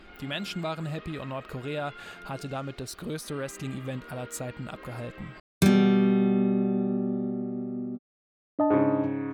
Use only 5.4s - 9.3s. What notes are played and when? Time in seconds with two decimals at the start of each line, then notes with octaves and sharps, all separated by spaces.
5.62 B2 G3
8.59 D4 D#5 A5
8.70 G#2 C#3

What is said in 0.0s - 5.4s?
Die Menschen waren happy und Nordkorea hatte damit das größte Wrestling-Event aller Zeiten abgehalten.